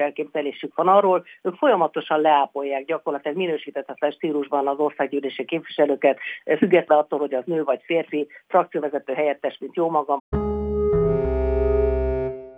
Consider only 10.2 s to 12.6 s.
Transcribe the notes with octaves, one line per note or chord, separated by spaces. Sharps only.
D2 F#3 G#3 G#4
G1 C#2 C3 E3
C2